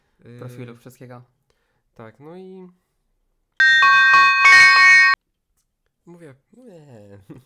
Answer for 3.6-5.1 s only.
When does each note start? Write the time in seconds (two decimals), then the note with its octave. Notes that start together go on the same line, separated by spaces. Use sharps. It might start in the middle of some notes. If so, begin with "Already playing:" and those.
Already playing: G6 A#6
3.82 C#6
4.14 C#6
4.45 C#6 C#7
4.52 A#6
4.60 C#7
4.76 C#6